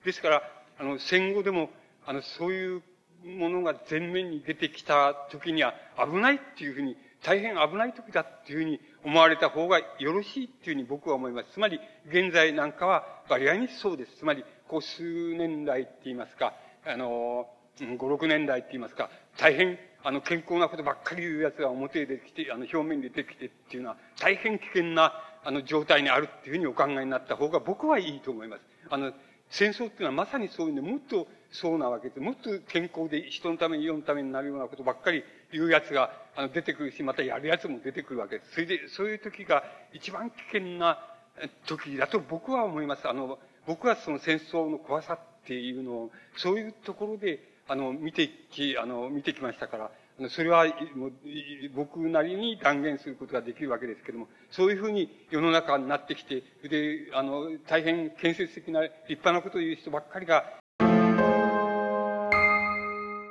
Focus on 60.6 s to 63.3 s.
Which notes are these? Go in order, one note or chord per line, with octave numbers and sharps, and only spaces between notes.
A2 F3 A3
G#3 C5
D#6 C7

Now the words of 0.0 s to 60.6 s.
ですから、あの、戦後でも、あの、そういうものが前面に出てきた時には危ないっていうふうに、大変危ない時だっていうふうに思われた方がよろしいっていうふうに僕は思います。つまり、現在なんかは割合にそうです。つまり、こう数年代って言いますか、あの、5、6年代って言いますか、大変、あの、健康なことばっかり言う奴が表で来て、あの、表面に出てきてっていうのは、大変危険な、あの、状態にあるっていうふうにお考えになった方が僕はいいと思います。あの、戦争っていうのはまさにそういうね、もっとそうなわけで、もっと健康で人のために世のためになるようなことばっかり言う奴が、あの、出てくるし、またやる奴も出てくるわけです。それで、そういう時が一番危険な時だと僕は思います。あの、僕はその戦争の怖さっていうのを、そういうところで、あの、見てき、あの、見てきましたから、それは、僕なりに断言することができるわけですけども、そういうふうに世の中になってきて、で、あの、大変建設的な立派なことを言う人ばっかりが、